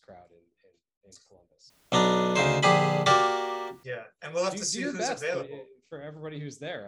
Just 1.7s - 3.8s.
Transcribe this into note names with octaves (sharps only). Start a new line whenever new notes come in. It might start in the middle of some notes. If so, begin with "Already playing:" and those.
B1 B3 D4 A#5
D2 C#3 D#4 C5
A#1 D3 G4 G#4 B5
A#3 F#4 G4 A#4 D5